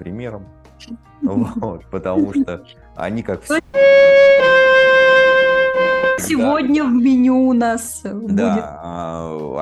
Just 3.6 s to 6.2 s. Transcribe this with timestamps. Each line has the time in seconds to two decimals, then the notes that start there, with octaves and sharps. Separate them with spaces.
3.76 C#5
4.42 C5
5.76 C5